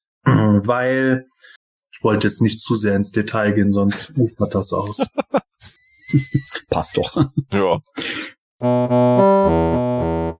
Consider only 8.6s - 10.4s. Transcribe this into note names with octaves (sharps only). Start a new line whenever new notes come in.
B2
B2
G3
E2
B2
E2